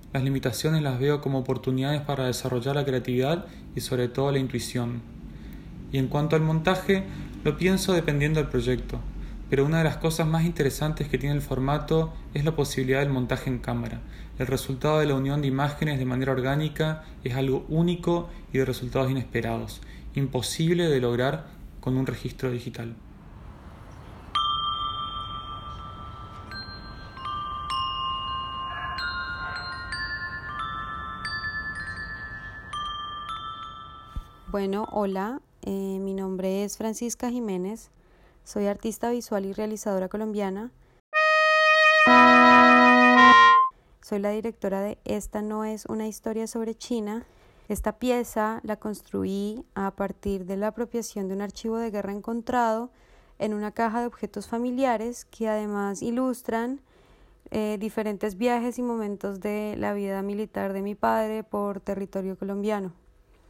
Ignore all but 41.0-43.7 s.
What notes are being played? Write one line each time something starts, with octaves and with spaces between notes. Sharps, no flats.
D#5
B3 E4
A#4 C6